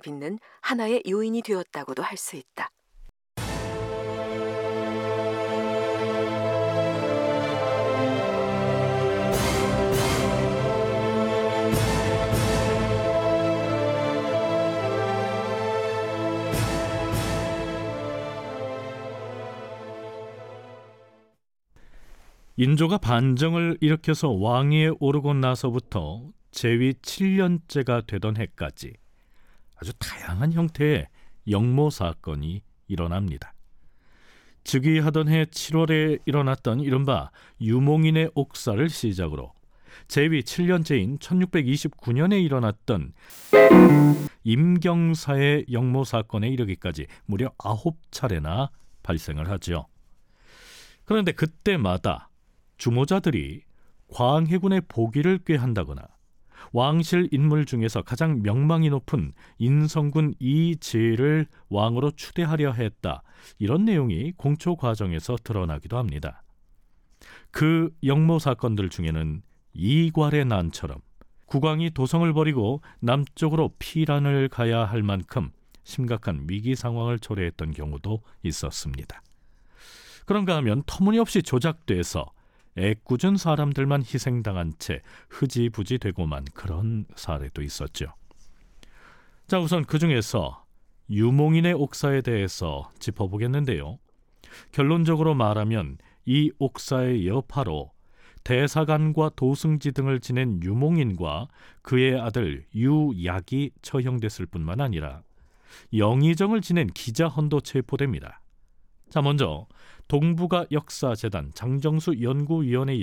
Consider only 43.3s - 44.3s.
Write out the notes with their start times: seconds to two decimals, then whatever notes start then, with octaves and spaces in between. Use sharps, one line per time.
43.53 G#4 C5 D5 E5
43.70 F#3 B3 D#4 F4
43.89 D3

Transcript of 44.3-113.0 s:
임경사의 영모 사건에 이르기까지 무려 9차례나 발생을 하죠. 그런데 그때마다 주모자들이 광해군의 보기를 꾀한다거나 왕실 인물 중에서 가장 명망이 높은 인성군 이지를 왕으로 추대하려 했다. 이런 내용이 공초 과정에서 드러나기도 합니다. 그 영모 사건들 중에는 이괄의 난처럼 국왕이 도성을 버리고 남쪽으로 피란을 가야 할 만큼 심각한 위기 상황을 초래했던 경우도 있었습니다. 그런가 하면 터무니없이 조작돼서 애꿎은 사람들만 희생당한 채 흐지부지 되고만 그런 사례도 있었죠. 자, 우선 그 중에서 유몽인의 옥사에 대해서 짚어보겠는데요. 결론적으로 말하면 이 옥사의 여파로 대사관과 도승지 등을 지낸 유몽인과 그의 아들 유약이 처형됐을 뿐만 아니라 영의정을 지낸 기자헌도 체포됩니다. 자, 먼저 동북아 역사재단 장정수 연구위원의